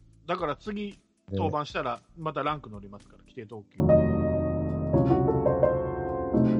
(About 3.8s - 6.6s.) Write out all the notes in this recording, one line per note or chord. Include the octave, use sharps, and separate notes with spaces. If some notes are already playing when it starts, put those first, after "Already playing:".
Already playing: F1 D#2 D#3 F#3 A3
D#5
C#2 C3 F#3 C#5
F#4
A4
C5
C5
C3 F#3 A3 D#4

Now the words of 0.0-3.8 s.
だから次で登板したら、またランク乗りますから、規定投球。